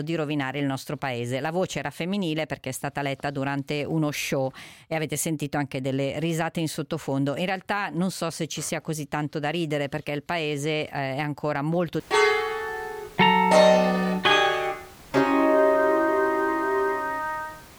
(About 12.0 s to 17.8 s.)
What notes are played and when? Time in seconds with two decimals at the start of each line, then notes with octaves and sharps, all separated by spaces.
12.11 F#4 G#4 A4
13.19 F#3 A4 A#5
13.51 B3 D4 D#5
14.25 D3 F#4 G4 D#5 G#5
15.14 C#4 D#4 E4 F#4 G4 D#5 C6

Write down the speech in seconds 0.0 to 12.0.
di rovinare il nostro paese. La voce era femminile perché è stata letta durante uno show e avete sentito anche delle risate in sottofondo. In realtà non so se ci sia così tanto da ridere perché il paese eh, è ancora molto